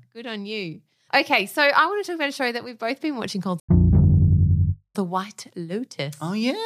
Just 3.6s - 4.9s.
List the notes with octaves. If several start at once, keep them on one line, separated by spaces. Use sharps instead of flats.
A#1 F2 D3 F3
G1 F2 D3 G3